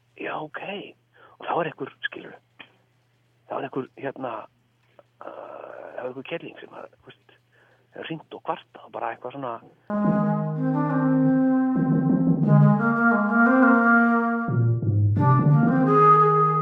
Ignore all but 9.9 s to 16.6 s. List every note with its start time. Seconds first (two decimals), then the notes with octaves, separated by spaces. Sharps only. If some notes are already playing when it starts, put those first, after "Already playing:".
Already playing: G#3
10.05 D#3
10.56 C4
10.73 D4
10.90 C4
11.76 D#3
11.92 D#3
12.09 F3
12.27 D#3
12.43 D3 G#3
12.61 G#3
12.78 A#3
12.95 A#3
13.12 G#3
13.29 A#3
13.46 C4
13.63 A#3
14.48 A#2
14.82 G#2
15.17 C3 D4
15.39 D3
15.51 A#3
15.63 D#3 C4
15.86 G#4
16.19 G#4